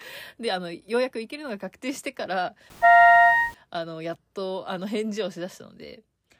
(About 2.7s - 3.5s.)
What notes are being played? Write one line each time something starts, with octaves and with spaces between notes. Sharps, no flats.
F5 A#5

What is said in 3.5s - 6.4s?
あの、やっと、あの、返事をしだしたので、